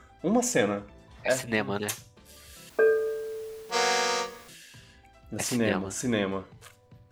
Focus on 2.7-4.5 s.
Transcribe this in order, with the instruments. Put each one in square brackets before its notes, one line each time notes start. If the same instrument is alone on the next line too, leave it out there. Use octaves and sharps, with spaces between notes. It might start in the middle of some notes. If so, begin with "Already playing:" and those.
[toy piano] A4 D5
[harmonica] F#3 A#3 B3